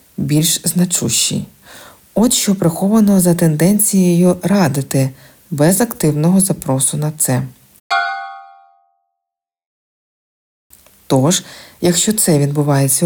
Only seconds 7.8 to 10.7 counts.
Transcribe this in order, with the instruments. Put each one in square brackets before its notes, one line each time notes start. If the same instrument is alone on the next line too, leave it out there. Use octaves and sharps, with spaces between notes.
[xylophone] F5 G5 C#6 D#6 F6 F#6